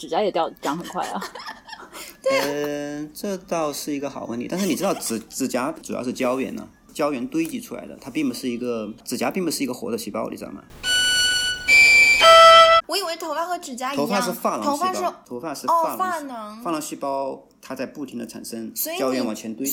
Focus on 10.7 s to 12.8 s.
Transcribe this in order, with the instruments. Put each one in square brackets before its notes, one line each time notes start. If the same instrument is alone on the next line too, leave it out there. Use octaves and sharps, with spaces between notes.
[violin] F#6
D7 D#7
[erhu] E5 [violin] G6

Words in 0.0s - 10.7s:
指甲也掉长很快啊。呃，这倒是一个好问题。但是你知道指指甲主要是胶原呢、胶原堆积出来的，它并不是一个指甲，并不是一个活的细胞，你知道吗？